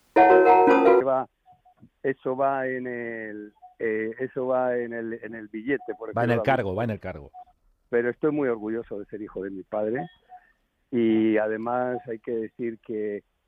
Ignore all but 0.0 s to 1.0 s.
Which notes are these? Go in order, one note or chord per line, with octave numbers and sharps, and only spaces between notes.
E4 A4 C#5 E5 F#5 A5
F#4 A#4 C#5
A#4 F#5 G5 A5 A#5
C#4 F4 A#4 C5 A5 D#6
F4 F#4 A4 B4 F5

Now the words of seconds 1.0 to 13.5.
va, eso va en el, eh, eso va en el, en el billete. Por va en el cargo, va en el cargo. Pero estoy muy orgulloso de ser hijo de mi padre y además hay que decir que,